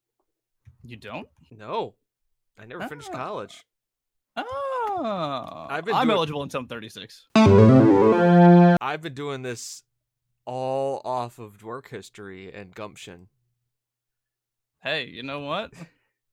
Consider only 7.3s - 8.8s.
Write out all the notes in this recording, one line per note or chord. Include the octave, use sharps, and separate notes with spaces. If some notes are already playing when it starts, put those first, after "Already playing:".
A3
G2
A2
C3
A2
G2
A2
F3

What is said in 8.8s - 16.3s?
I've been doing this all off of work history and gumption. Hey, you know what?